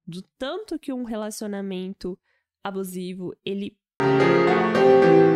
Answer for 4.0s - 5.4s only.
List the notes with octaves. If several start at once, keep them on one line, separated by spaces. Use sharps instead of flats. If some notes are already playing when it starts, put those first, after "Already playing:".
Already playing: C#3 A3 G4 A#4
F3 G#4
A3 F#4
C4 G4
E3 G4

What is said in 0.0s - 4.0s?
Do tanto que um relacionamento abusivo, ele